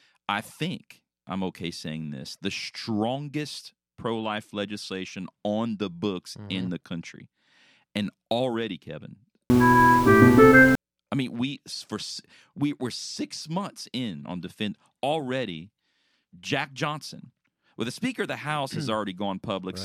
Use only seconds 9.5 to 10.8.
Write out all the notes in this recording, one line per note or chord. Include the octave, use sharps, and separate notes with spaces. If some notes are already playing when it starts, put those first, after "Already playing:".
Already playing: B2
E4
E4
A2 G4
B2
C3 A4
C5